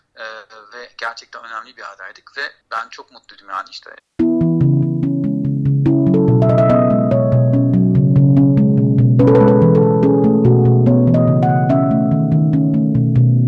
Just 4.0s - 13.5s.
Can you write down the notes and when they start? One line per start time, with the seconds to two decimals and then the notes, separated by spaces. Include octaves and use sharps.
4.19 B3 E4
4.41 E3
4.61 C#3
4.83 C#3
5.03 C#4
5.24 G#3
5.45 C#3
5.66 C#3
5.86 C#4 E4
6.07 F#3
6.14 A4
6.28 B2
6.42 E5
6.49 B2 D#5
6.58 E5
6.69 B3 D#5
6.90 G#3
7.11 B2 C#5
7.32 B2
7.53 C#4
7.74 F#3
7.95 C#3
8.16 C#3
8.37 C#4
8.57 G#3
8.77 B2
8.98 B2
9.19 C#4 B4
9.27 A4
9.35 B4
9.40 G#3
9.48 B4
9.62 E3
9.75 A4
9.83 E3
10.03 C#4 G#4
10.24 A3
10.45 B2 F#4
10.65 B2
10.86 B3 C#5
11.07 E3
11.14 D#5
11.28 C#3
11.43 F#5
11.49 C#3
11.69 C#4 E5
11.91 A3
12.11 D#3
12.32 D#3
12.53 C#4
12.74 A3
12.95 B2
13.16 B2